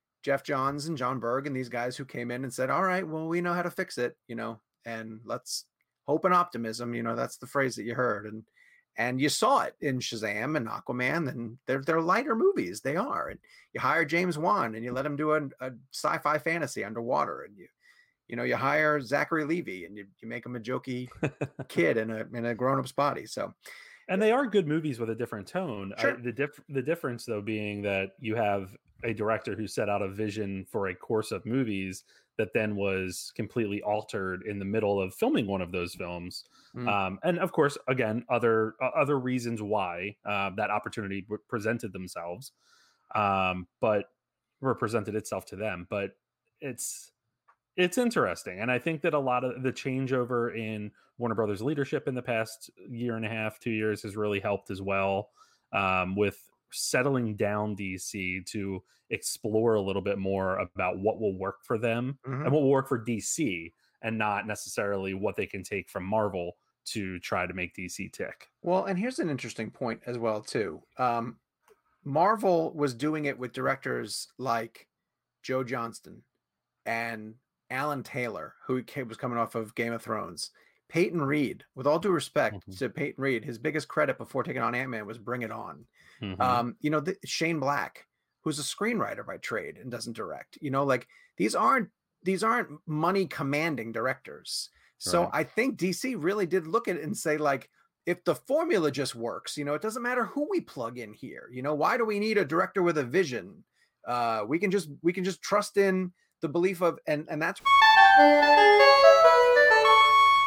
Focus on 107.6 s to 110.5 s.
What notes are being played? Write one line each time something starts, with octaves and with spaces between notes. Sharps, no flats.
C#6
A5
G5
D4
A5
G#4
C#5
E5
B4
D5
A4
C#6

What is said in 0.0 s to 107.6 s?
Geoff Johns and Jon Berg and these guys who came in and said, all right, well, we know how to fix it, you know, and let's hope and optimism, you know, that's the phrase that you heard. And, and you saw it in Shazam and Aquaman, and they're they're lighter movies. They are. And you hire James Wan and you let him do a, a sci-fi fantasy underwater, and you you know, you hire Zachary Levi and you, you make him a jokey kid in a in a grown up's body. So, and they are good movies with a different tone. Sure. I, the diff- the difference though being that you have a director who set out a vision for a course of movies that then was completely altered in the middle of filming one of those films. Mm. Um, and of course, again, other uh, other reasons why uh, that opportunity presented themselves, um, but represented itself to them. But it's it's interesting and i think that a lot of the changeover in warner brothers leadership in the past year and a half two years has really helped as well um, with settling down dc to explore a little bit more about what will work for them mm-hmm. and what will work for dc and not necessarily what they can take from marvel to try to make dc tick well and here's an interesting point as well too um, Marvel was doing it with directors like Joe Johnston and Alan Taylor, who was coming off of Game of Thrones. Peyton Reed, with all due respect mm-hmm. to Peyton Reed, his biggest credit before taking on Ant Man was Bring It On. Mm-hmm. Um, you know, the, Shane Black, who's a screenwriter by trade and doesn't direct. You know, like these aren't these aren't money commanding directors. So right. I think DC really did look at it and say, like, if the formula just works, you know, it doesn't matter who we plug in here. You know, why do we need a director with a vision? Uh, we can just we can just trust in the belief of and and that's